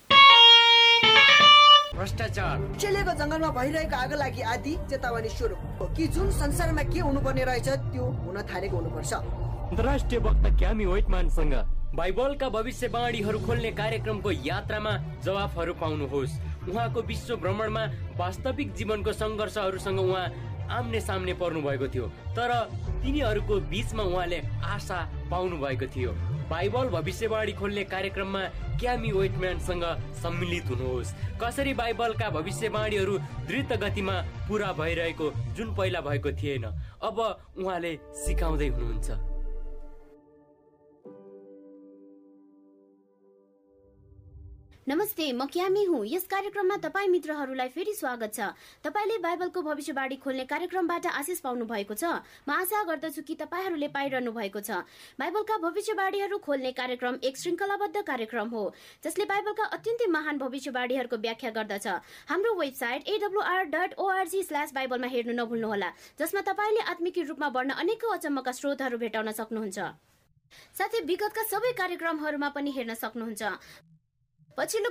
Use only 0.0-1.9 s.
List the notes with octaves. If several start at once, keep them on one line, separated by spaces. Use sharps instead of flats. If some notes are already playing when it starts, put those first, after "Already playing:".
C#5
A#4
A4
C#5
D5
D5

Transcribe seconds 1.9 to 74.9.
भ्रष्टाचार। चिलेको जङ्गलमा भइरहेको आगो लागि आदि चेतावनी स्वरूप कि जुन संसारमा के हुनुपर्ने रहेछ त्यो हुन थालेको हुनुपर्छ। अन्तर्राष्ट्रिय वक्ता क्यामी वेटमानसँग बाइबलका भविष्यवाणीहरू खोल्ने कार्यक्रमको यात्रामा जवाफहरू पाउनुहोस्। उहाँको विश्व भ्रमणमा वास्तविक जीवनको सङ्घर्षहरूसँग उहाँ आम्ने सामने पर्नु भएको थियो। तर तिनीहरूको बिचमा उहाँले आशा पाउनु भएको थियो। बाइबल भविष्यवाणी खोल्ने कार्यक्रममा क्यामी वेटम्यानसँग सम्मिलित हुनुहोस्। कसरी बाइबलका भविष्यवाणीहरू द्रुत गतिमा पुरा भइरहेको जुन पहिला भएको थिएन अब उहाँले सिकाउँदै हुनुहुन्छ। नमस्ते म क्यामी हुँ। यस कार्यक्रममा तपाईँ मित्रहरूलाई फेरि स्वागत छ। तपाईँले बाइबलको भविष्यवाणी खोल्ने कार्यक्रमबाट आशिष पाउनु भएको छ। म आशा गर्दछु कि तपाईँहरूले पाइरहनु भएको छ। बाइबलका भविष्यवाणीहरू खोल्ने कार्यक्रम एक श्रृङ्खलाबद्ध कार्यक्रम हो जसले बाइबलका अत्यन्तै महान भविष्यवाणीहरूको व्याख्या गर्दछ। हाम्रो website AWR dot org slash बाइबलमा हेर्नु नभुल्नुहोला जसमा तपाईँले आत्मिक रूपमा बढ्न अनेकौं अचम्मका स्रोतहरू भेटाउन सक्नुहुन्छ। साथै विगतका सबै कार्यक्रमहरूमा पनि हेर्न सक्नुहुन्छ। पछिल्लो